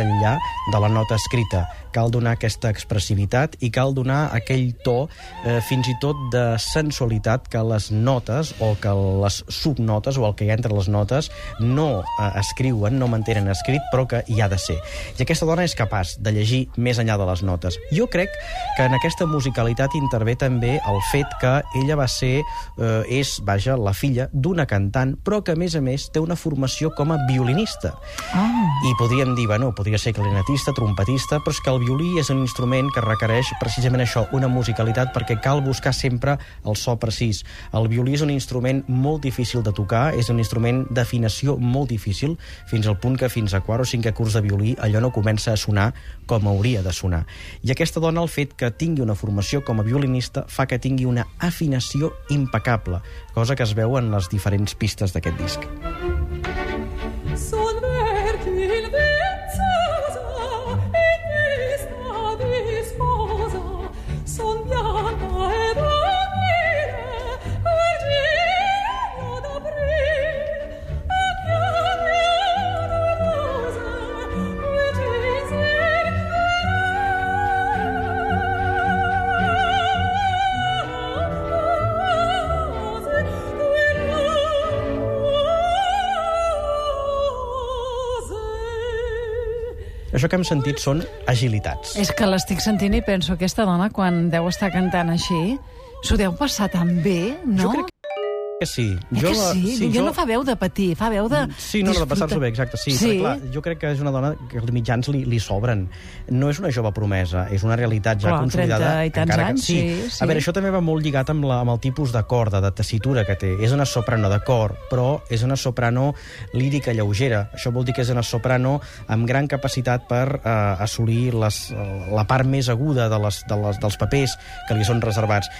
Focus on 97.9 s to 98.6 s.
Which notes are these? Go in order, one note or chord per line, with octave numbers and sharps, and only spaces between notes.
D5
G5
G#4
E5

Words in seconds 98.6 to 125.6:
que sí. Eh Jo que sí? sí, jo... jo- no fa veu de patir, fa veu de... Sí, no, no, de passar-s'ho bé, exacte, sí. Sí? Perquè, clar, jo crec que és una dona que els mitjans li, li sobren. No és una jove promesa, és una realitat ja Clar, consolidada. 30 i tants anys, que, sí, sí. A veure, això també va molt lligat amb, la, amb el tipus de corda, de tessitura que té. És una soprano de cor, però és una soprano lírica lleugera. Això vol dir que és una soprano amb gran capacitat per eh, assolir les, la part més aguda de les, de les, dels papers que li són reservats.